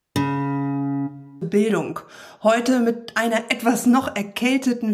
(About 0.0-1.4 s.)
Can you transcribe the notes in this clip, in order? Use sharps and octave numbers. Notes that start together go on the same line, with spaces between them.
C#3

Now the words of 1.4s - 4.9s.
Bildung. Heute mit einer etwas noch erkälteten